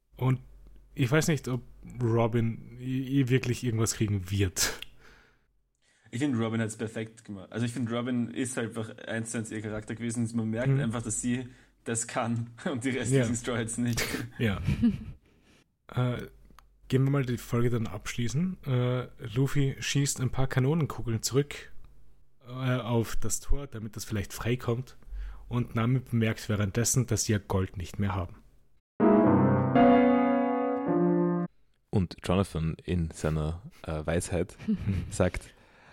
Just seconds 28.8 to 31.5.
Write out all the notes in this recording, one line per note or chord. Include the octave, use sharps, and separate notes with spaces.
G#3 A#3 D#4 E4 F#4 E5
G2 C3 C5
B3 C#4 C#5 F5
F3 D4